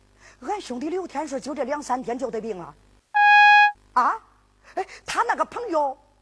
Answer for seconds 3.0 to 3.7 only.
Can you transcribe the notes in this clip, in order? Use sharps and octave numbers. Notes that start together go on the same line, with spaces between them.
G#5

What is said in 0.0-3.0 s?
俺兄弟刘天顺就这两三天就得病了，